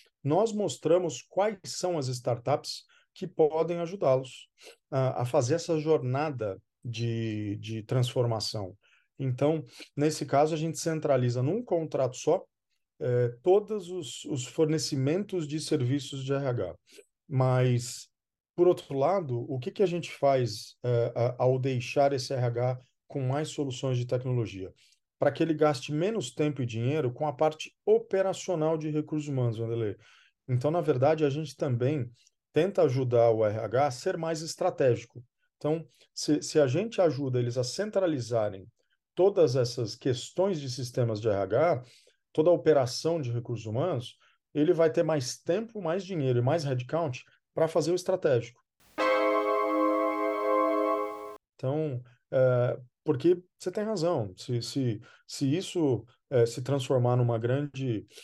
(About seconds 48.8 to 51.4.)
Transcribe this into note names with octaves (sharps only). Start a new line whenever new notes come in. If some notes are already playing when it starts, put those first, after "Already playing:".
D#4 G#4 C5 E5 C6 C#6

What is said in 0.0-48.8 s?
nós mostramos quais são as startups que podem ajudá-los a, a, fazer essa jornada de, de transformação. Então, nesse caso, a gente centraliza num contrato só é, todos os, os fornecimentos de serviços de RH. Mas, por outro lado, o que, que a gente faz é, ao deixar esse RH com mais soluções de tecnologia? para que ele gaste menos tempo e dinheiro com a parte operacional de recursos humanos, Vanderlei. Então, na verdade, a gente também tenta ajudar o RH a ser mais estratégico. Então, se, se a gente ajuda eles a centralizarem todas essas questões de sistemas de RH, toda a operação de recursos humanos, ele vai ter mais tempo, mais dinheiro e mais headcount para fazer o estratégico.